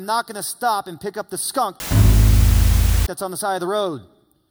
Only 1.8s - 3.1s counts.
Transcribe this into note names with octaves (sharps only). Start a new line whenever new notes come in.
G#1 E2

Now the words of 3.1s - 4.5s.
that's on the side of the road.